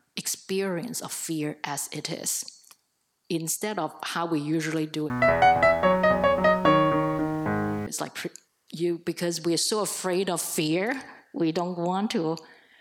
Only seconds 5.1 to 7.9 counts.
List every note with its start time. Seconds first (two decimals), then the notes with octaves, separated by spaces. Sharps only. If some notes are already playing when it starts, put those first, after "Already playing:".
Already playing: B2
5.22 E5
5.28 E2
5.42 F#5
5.56 E2
5.63 E5
5.83 F#3 C#5
6.03 D#5
6.10 E2
6.24 C#5
6.38 F#3
6.44 D#5
6.65 D#3 C#5
6.91 D#3
7.19 D#3
7.46 G#2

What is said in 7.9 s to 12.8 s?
It's like you because we're so afraid of fear we don't want to